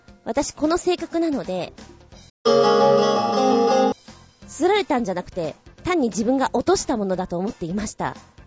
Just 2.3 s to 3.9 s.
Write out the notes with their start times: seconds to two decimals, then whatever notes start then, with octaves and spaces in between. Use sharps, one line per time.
2.46 C#3 A#3 A#4
2.63 G#3 C#4
2.80 C#3
2.98 G#3 C#4
3.15 A#2
3.33 G#3 C4
3.50 A#2
3.67 G#3 C4